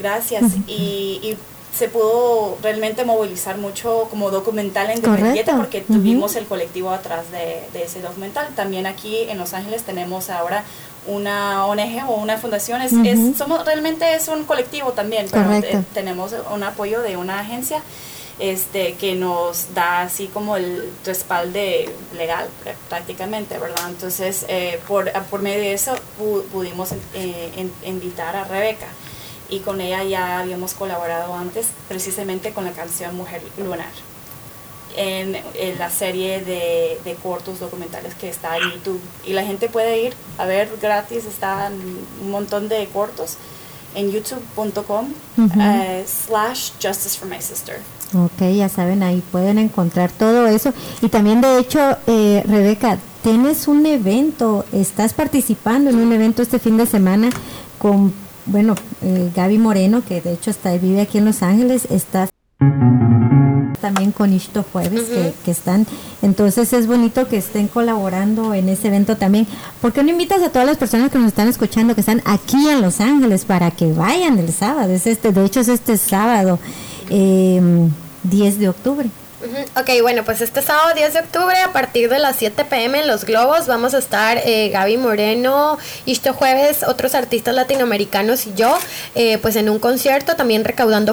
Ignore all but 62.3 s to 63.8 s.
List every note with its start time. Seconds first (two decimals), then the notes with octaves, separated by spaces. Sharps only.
62.61 C#3
62.81 B2
63.01 A#2
63.11 A#2
63.21 B2
63.31 C#3